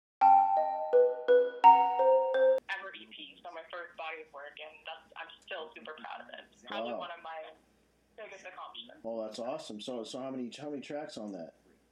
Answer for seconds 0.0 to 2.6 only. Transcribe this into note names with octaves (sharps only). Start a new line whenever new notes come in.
G5 A5
D#5
B4
B4
F#5 A#5
C5
C5